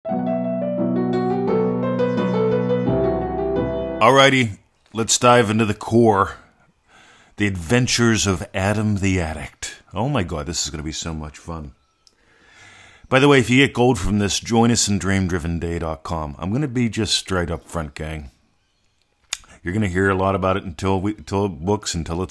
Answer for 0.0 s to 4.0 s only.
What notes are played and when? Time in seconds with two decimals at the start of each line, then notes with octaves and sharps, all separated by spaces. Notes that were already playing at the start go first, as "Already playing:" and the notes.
0.05 E5
0.08 B2 F#3 B3 F#5
0.19 F#5
0.26 E5
0.44 E5
0.61 D5
0.78 B2 F#3 B3 E4
0.96 F#4
1.13 F#4
1.30 G4
1.47 B2 F#3 B3 A4
1.83 C5
1.99 B4
2.17 B2 F#3 B3 B4
2.34 A4
2.51 B4
2.69 B4
2.85 C2 C3 E3 G4
3.04 F#4
3.21 F#4
3.38 G4
3.55 C2 C3 E3 B4